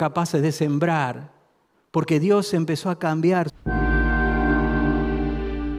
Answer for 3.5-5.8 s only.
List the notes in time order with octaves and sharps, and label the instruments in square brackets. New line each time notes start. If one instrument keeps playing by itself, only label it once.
[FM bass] A1 [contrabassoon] D#2 [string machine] D3 D4 G4 [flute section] F4 F#5 G6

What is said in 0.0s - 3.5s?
capaces de sembrar, porque Dios empezó a cambiar